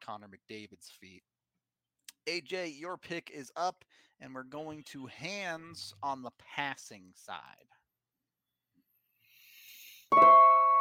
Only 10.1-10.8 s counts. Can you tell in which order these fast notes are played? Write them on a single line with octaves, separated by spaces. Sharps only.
C#6 E5 C5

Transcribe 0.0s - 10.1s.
Connor McDavid's feet. AJ, your pick is up, and we're going to hands on the passing side.